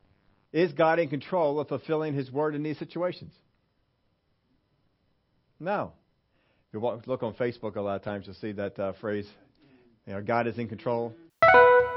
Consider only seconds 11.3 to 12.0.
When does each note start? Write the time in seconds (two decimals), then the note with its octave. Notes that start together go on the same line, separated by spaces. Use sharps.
11.42 E5
11.48 F#5
11.54 B4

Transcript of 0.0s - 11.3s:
is God in control of fulfilling His word in these situations? No. If you look on Facebook a lot of times, you'll see that uh, phrase, you know, God is in control.